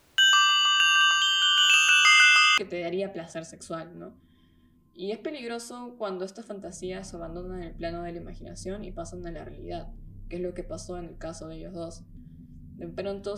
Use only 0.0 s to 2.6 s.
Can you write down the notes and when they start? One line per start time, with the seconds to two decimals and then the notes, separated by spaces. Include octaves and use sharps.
0.18 G6 F#7
0.33 D6
0.49 D6
0.65 D6
0.80 G6 F7
0.96 G6
1.01 F#7
1.11 D6
1.22 G7
1.27 G6
1.42 F#6 G7
1.57 F#6 F#7
1.70 E7
1.74 D#6 F7
1.89 F#6 E7
2.05 D#6 C7
2.20 F#6
2.36 D#6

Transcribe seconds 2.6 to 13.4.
que te daría placer sexual, ¿no? Y es peligroso cuando estas fantasías abandonan el plano de la imaginación y pasan a la realidad, que es lo que pasó en el caso de ellos dos. De pronto,